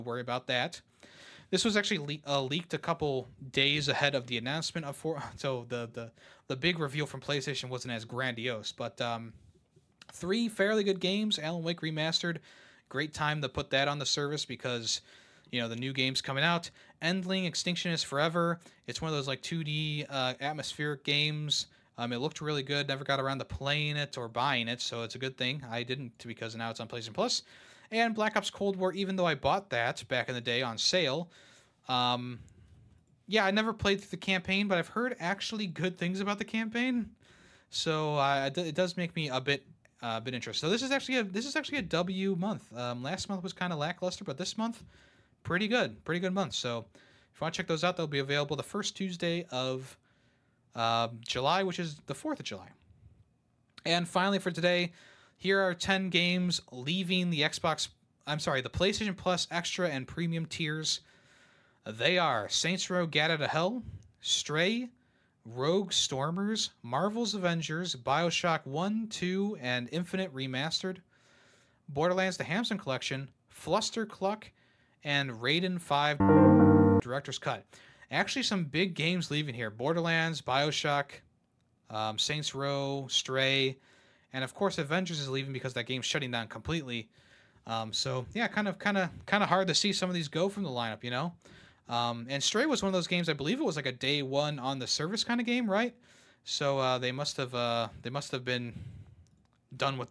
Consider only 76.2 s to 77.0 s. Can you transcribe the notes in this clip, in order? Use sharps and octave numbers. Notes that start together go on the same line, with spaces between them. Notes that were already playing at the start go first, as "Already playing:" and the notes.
Already playing: G2
D#3 A#4
C5
A#3 A#4
G2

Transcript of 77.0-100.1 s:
Director's Cut. Actually, some big games leaving here Borderlands, Bioshock, um, Saints Row, Stray, and of course Avengers is leaving because that game's shutting down completely. Um, so yeah, kind of, kind of, kind of hard to see some of these go from the lineup, you know. Um, and Stray was one of those games. I believe it was like a day one on the service kind of game, right? So uh, they must have, uh, they must have been done with